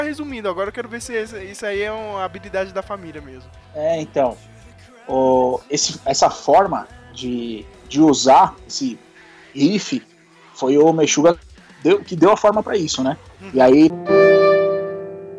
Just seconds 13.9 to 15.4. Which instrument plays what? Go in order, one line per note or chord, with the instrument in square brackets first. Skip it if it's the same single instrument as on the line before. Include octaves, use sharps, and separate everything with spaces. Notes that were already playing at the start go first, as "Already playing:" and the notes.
Already playing: [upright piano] F3
[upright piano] E3 G3 [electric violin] D5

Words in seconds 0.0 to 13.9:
resumindo, agora eu quero ver se isso aí é uma habilidade da família mesmo. É, então. O, esse, essa forma de, de usar esse riff foi o Meshuga deu, que deu a forma para isso, né? Uhum. E aí